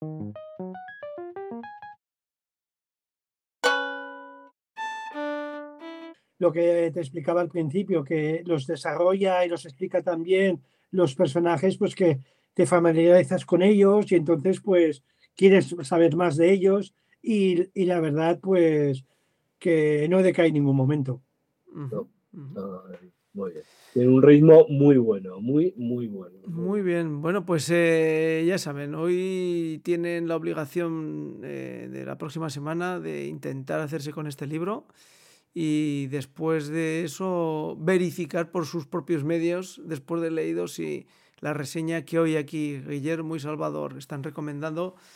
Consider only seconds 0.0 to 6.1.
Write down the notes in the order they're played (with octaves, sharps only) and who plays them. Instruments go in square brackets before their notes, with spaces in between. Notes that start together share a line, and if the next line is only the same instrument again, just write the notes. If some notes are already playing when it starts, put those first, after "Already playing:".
[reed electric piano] D#3
G#2
D#5
F#3
F#5
G#6
D5
F4
G4
A#3
G#5
G#5
[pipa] C#4 B4
[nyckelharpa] A5
D4
E4